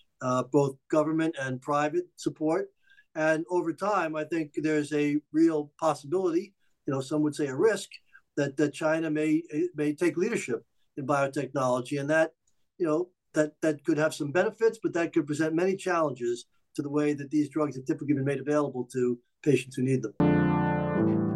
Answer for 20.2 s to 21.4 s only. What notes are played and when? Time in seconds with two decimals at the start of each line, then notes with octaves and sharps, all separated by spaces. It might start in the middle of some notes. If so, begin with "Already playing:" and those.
Already playing: F2 D3 F3 G#3 D4
20.95 A2 E3 G3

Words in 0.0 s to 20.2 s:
uh, both government and private support. And over time, I think there's a real possibility, you know, some would say a risk that, that China may may take leadership in biotechnology, and that, you know, that that could have some benefits, but that could present many challenges to the way that these drugs have typically been made available to patients who need them.